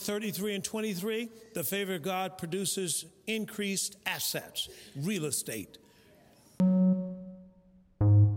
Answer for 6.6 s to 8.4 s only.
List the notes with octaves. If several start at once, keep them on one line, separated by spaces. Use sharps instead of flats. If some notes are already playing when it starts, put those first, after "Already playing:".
Already playing: F#3
G#2